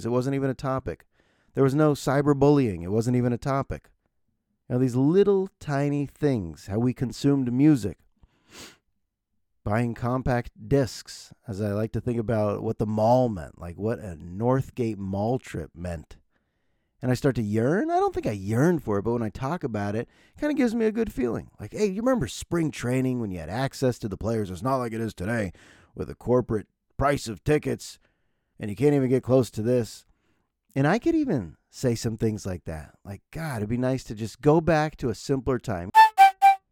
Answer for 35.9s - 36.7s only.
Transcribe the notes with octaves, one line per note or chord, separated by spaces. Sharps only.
A5
G5
G5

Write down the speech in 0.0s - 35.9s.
It wasn't even a topic. There was no cyberbullying. It wasn't even a topic. Now, these little tiny things, how we consumed music, buying compact discs, as I like to think about what the mall meant, like what a Northgate mall trip meant. And I start to yearn. I don't think I yearn for it, but when I talk about it, it kind of gives me a good feeling. Like, hey, you remember spring training when you had access to the players? It's not like it is today with a corporate price of tickets and you can't even get close to this. And I could even say some things like that. Like, God, it'd be nice to just go back to a simpler time.